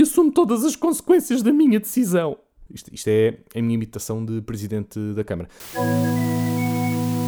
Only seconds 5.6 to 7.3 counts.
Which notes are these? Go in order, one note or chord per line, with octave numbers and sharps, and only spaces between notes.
A2 E3 B3 E4 C#5
E5
F#5